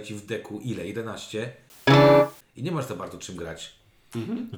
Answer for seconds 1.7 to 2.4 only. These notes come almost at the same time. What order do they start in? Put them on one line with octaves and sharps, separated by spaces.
C#3 E3 D4